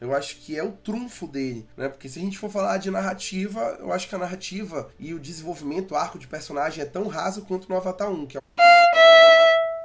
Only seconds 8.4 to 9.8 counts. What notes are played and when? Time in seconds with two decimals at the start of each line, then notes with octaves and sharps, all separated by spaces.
8.59 F5
8.95 E5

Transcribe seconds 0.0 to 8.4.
Eu acho que é o trunfo dele, né? Porque se a gente for falar de narrativa, eu acho que a narrativa narrativa e o desenvolvimento, o arco de personagem é tão raso quanto no Avatar 1, que é